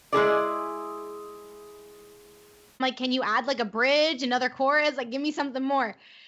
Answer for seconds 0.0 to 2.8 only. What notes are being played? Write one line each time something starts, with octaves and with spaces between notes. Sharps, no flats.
G#3 E4 G#4 D5